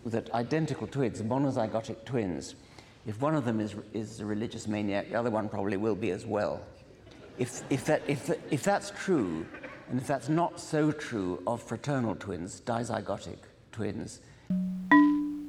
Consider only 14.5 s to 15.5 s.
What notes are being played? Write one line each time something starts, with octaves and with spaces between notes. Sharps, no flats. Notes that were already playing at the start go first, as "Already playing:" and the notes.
Already playing: F#3
D4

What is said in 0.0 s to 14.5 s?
that identical twins, monozygotic twins, if one of them is, is a religious maniac, the other one probably will be as well. If, if, that, if, if that's true, and if that's not so true of fraternal twins, dizygotic twins,